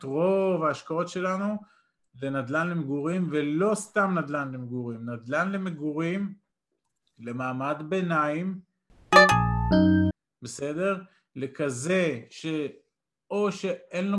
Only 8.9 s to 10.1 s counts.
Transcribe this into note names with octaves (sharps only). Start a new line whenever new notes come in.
F#3 G#4 D5
A#1 G#4 A5
F#2 D#4 G6